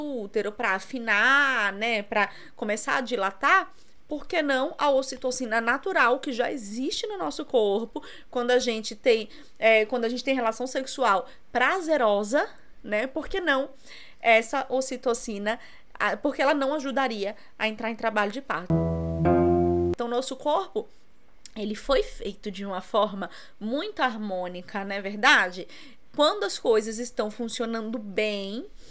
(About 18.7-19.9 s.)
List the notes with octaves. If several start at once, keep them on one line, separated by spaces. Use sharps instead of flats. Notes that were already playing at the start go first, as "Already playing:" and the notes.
Already playing: E2 E3
F2 F3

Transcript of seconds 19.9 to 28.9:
Então, nosso corpo ele foi feito de uma forma muito harmônica, não é verdade? Quando as coisas estão funcionando bem,